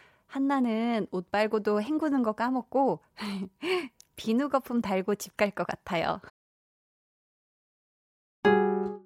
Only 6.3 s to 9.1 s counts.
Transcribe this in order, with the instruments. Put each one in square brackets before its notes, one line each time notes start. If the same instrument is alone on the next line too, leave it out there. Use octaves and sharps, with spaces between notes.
[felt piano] G3 F#4 [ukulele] G#4